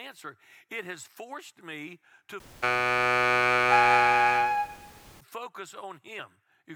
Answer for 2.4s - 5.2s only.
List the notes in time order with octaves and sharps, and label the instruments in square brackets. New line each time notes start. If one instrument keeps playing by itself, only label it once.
[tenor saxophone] B2
[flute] G#5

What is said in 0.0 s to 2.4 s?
answer. It has forced me to